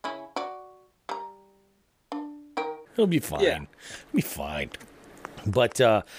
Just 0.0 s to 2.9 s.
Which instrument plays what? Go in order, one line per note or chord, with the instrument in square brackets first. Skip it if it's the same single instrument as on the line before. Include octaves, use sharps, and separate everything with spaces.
[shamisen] C#3 C#4 E4
F#4 D5
G3 A#5
D4
D#3 A#4 G5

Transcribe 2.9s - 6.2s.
It'll be fine. Yeah. It'll be fine. But uh,